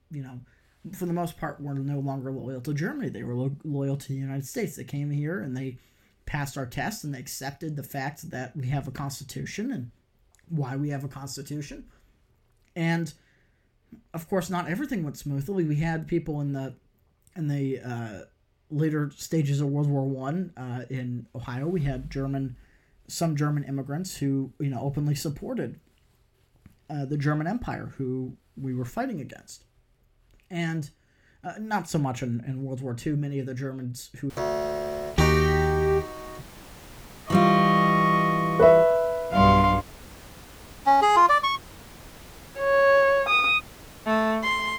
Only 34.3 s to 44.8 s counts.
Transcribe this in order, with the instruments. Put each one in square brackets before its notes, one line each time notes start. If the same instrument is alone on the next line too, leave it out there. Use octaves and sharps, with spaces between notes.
[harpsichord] D2
[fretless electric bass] D#2 [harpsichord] D#4 F#4 A#5 [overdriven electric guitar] G4
[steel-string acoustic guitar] E3 G3 F4 [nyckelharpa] D#5 C#6
[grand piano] B4 E5
[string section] B1 G2 [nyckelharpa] F5 C6
[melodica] C#4
G#4
F4
D5
C#6
[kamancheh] C#5
D#6
[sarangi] A3
C6